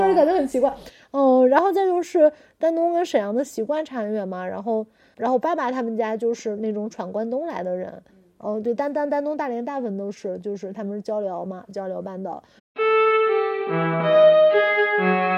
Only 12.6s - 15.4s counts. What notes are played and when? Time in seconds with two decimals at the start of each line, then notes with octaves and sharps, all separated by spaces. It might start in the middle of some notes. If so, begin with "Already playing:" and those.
12.78 A4
13.28 G4
13.70 E3
14.03 D#5
14.52 G#4
15.00 F#3